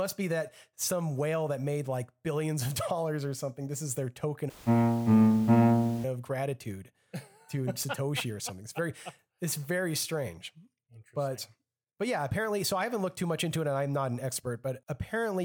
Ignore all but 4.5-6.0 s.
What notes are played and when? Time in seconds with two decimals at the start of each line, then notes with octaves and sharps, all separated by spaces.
4.67 A#2
5.07 A2
5.48 A#2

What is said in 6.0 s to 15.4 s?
of gratitude to Satoshi or something. It's very, it's very strange. Interesting. But but yeah, apparently, so I haven't looked too much into it and I'm not an expert, but apparently